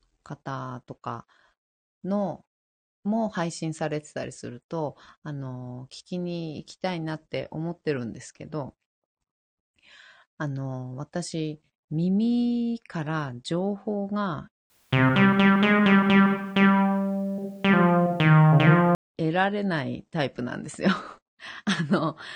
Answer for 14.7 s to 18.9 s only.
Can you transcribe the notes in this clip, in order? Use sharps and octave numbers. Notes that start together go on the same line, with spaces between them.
C3
G3
G3
G#3
G3
G3
G3
G3
F3
D#3
C#3
D#3
F3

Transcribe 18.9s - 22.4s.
得られないタイプなんですよ。あの、